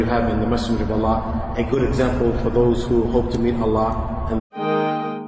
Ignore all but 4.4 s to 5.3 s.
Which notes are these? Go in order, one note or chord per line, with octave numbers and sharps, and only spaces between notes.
D#3 G#3 A#3 D#5 G5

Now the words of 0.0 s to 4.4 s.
you have in the Messenger of Allah a good example for those who hope to meet Allah in